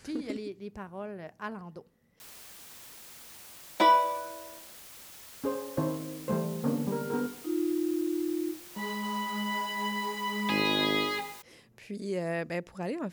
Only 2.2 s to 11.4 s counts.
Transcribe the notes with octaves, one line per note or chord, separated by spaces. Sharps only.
E4 B4 D5 B5
C#4 G#4 C5
D#3 C4 E4 C5 C#5
E3 G3 A3 C5
D3 A#3 B3 C#4 D4
G3 A#4
B3 D4 F#4 G#4 A#4
D#4 F4
G#3 B5
G#1 G#4